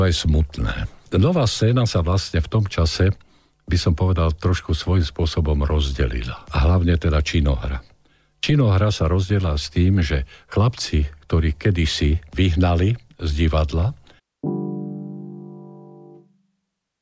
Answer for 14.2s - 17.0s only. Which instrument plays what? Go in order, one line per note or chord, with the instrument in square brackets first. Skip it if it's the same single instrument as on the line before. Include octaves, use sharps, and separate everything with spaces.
[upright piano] D3 F3 G3